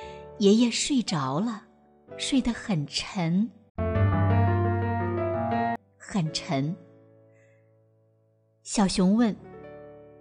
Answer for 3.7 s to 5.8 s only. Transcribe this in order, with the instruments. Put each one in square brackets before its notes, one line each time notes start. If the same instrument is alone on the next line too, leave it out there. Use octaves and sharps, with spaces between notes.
[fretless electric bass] F2 [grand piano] A3
[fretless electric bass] G2 [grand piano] D4
[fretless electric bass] G2 [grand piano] E3
[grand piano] A#3
F4
A#3
A#3
F3
E4
A#2
A#3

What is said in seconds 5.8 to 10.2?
很沉。”小熊问